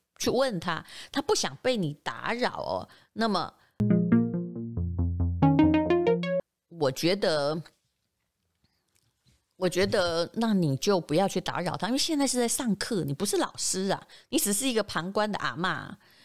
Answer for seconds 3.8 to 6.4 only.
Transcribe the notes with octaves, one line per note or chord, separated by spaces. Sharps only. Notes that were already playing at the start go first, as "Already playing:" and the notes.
Already playing: A#2 G#3
F3 G#3
A#2 A#3
F3
A#2
F2
F2
F2
D#3 C#4
D#4
F2
D#4
F2 F4
F3 A#4
C#5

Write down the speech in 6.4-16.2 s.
我觉得。”我觉得，那你就不要去打扰他，因为现在是在上课，你不是老师啊，你只是一个旁观的阿妈。